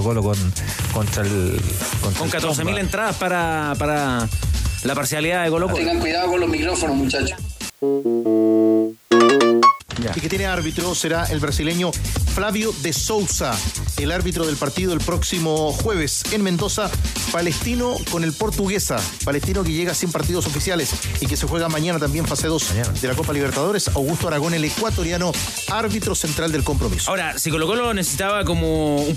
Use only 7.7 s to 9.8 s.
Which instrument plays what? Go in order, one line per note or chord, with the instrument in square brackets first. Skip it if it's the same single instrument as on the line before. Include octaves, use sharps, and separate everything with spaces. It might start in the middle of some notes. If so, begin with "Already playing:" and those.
[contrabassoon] C#3
A#2
A2
[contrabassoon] A#2 [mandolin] C#5
[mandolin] D5
[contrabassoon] C#3 [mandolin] C#5
[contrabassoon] A#2 [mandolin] D5
[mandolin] C#6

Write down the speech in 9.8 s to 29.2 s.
Y que tiene árbitro será el brasileño Flavio de Souza, el árbitro del partido el próximo jueves en Mendoza, Palestino con el Portuguesa, Palestino que llega sin partidos oficiales y que se juega mañana también fase 2 de la Copa Libertadores, Augusto Aragón, el ecuatoriano, árbitro central del compromiso. Ahora, si Colo Colo necesitaba como un